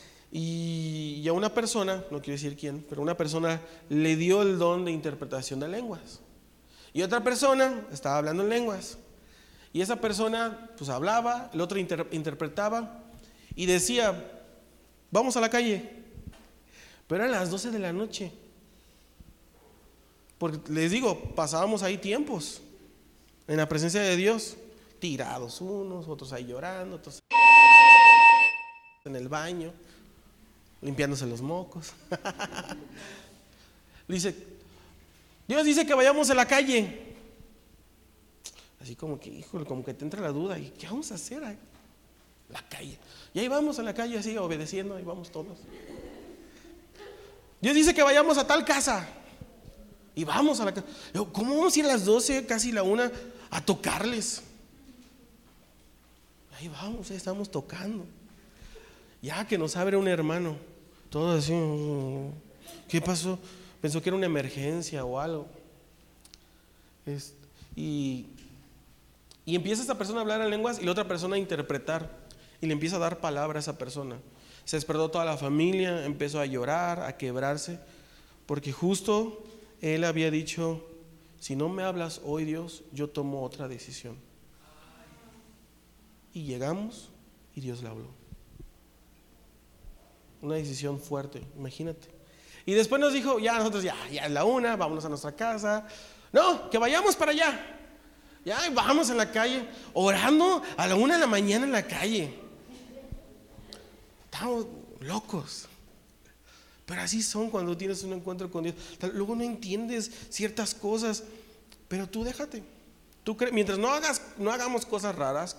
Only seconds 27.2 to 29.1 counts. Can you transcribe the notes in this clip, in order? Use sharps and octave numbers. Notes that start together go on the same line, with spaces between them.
A#5 E7